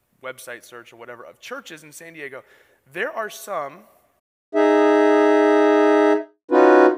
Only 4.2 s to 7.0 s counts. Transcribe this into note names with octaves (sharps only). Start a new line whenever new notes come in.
D#4 G#4 E5
C#4 D#4 F4 F#4 B4